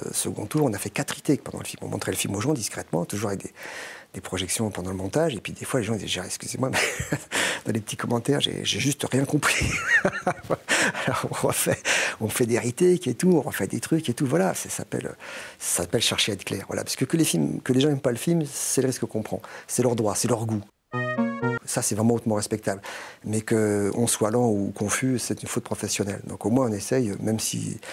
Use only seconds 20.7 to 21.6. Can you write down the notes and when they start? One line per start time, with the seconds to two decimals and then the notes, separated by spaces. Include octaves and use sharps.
20.93 B2 D#5
21.17 A#3 C#5
21.42 B2 A#4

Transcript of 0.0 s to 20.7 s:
Euh, second tour, on a fait quatre ités pendant le film. On montrait le film aux gens discrètement, toujours avec des, des projections pendant le montage. Et puis des fois, les gens disaient Excusez-moi, mais dans les petits commentaires, j'ai juste rien compris. Alors on refait, on fait des retakes et tout, on refait des trucs et tout. Voilà, ça s'appelle, ça s'appelle chercher à être clair. Voilà, parce que que les films, que les gens n'aiment pas le film, c'est le risque qu'on prend. C'est leur droit, c'est leur goût.